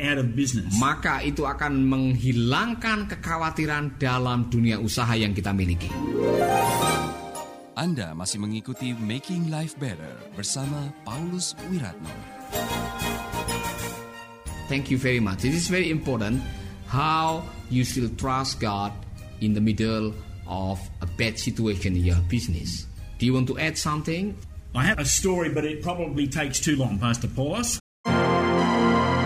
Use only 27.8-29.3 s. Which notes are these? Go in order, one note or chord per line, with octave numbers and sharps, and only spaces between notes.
F2 C3 F3 A#3 C6
B5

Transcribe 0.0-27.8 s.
out of business. maka itu akan menghilangkan kekhawatiran dalam dunia usaha yang kita miliki. Anda masih mengikuti Making Life Better bersama Paulus Wiratno. Thank you very much. It is very important how you still trust God in the middle of a bad situation in your business. Do you want to add something? I have a story, but it probably takes too long, Pastor Paulus.